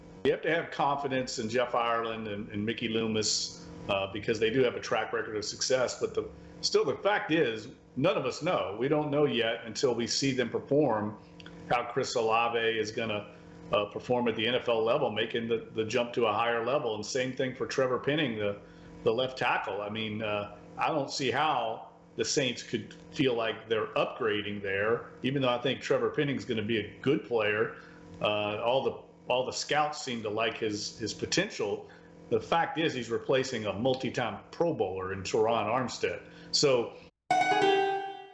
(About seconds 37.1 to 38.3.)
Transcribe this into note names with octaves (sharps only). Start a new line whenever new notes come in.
F#5
F#5
G#4
G4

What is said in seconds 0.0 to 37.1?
you have to have confidence in Jeff Ireland and, and Mickey Loomis uh, because they do have a track record of success. But the still, the fact is, none of us know. We don't know yet until we see them perform how Chris Olave is going to uh, perform at the NFL level, making the, the jump to a higher level. And same thing for Trevor Penning, the the left tackle. I mean, uh, I don't see how the Saints could feel like they're upgrading there, even though I think Trevor Penning's going to be a good player. Uh, all the all the scouts seem to like his his potential. The fact is, he's replacing a multi-time Pro Bowler in Terron Armstead. So